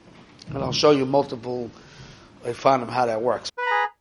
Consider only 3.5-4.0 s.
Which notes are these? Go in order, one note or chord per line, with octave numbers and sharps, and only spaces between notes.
G#4 B4 A#5 B5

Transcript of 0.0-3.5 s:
And I'll show you multiple I him how that works.